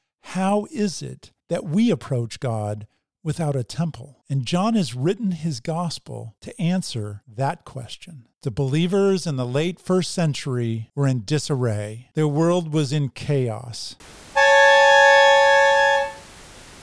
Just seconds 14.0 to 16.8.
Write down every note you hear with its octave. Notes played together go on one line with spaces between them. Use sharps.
C#5 G#5 A5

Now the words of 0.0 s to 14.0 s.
How is it that we approach God without a temple. And John has written his gospel to answer that question. The believers in the late first century were in disarray. Their world was in chaos.